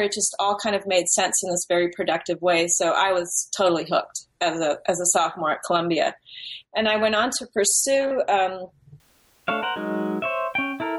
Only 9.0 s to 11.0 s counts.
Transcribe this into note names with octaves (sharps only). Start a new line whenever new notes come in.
A3 D4 A4 C#5 F5
A#4 C5 F#5
F#3 G#3 D#4 A#4
C5 C#5 E5
C#4 G5
E4 A4 A#4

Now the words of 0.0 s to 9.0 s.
It just all kind of made sense in this very productive way. So I was totally hooked as a as a sophomore at Columbia, and I went on to pursue um,